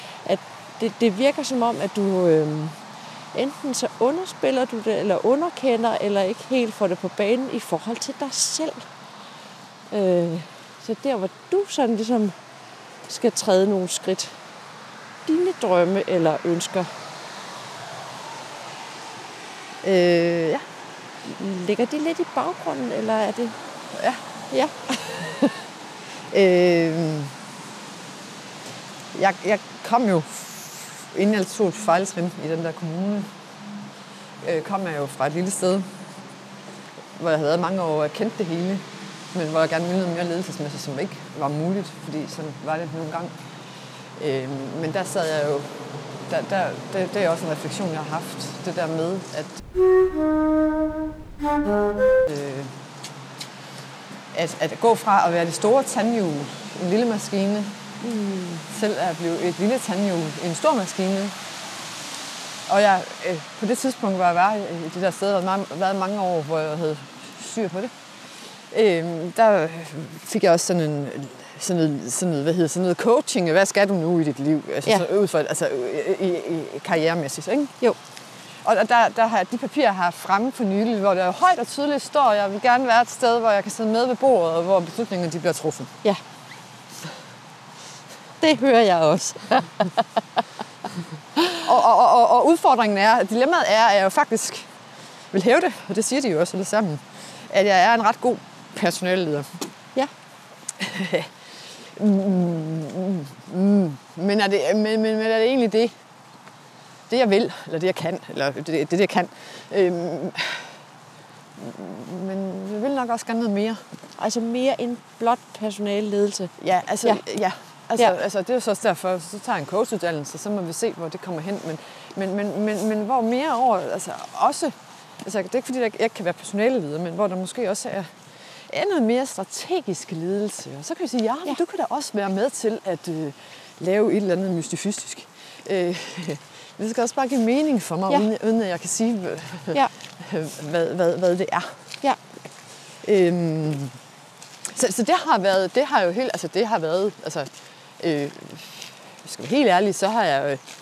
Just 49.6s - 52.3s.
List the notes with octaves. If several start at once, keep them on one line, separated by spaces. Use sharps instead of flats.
F#4
D#4
D4
G#3
C5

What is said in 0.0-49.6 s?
at det, det virker som om, at du øh, enten så underspiller du det, eller underkender, eller ikke helt får det på banen i forhold til dig selv. Øh, så der, hvor du sådan ligesom skal træde nogle skridt, dine drømme eller ønsker, Øh, ja. Ligger de lidt i baggrunden, eller er det... Ja. Ja. Øh, jeg, jeg kom jo, inden jeg tog et fejltrin i den der kommune, øh, kom jeg jo fra et lille sted, hvor jeg havde været mange år og jeg kendte det hele, men hvor jeg gerne ville noget mere ledelsesmæssigt, som ikke var muligt, fordi sådan var det nogle gange. Øh, men der sad jeg jo, der, der, det, det er også en refleksion, jeg har haft, det der med, at,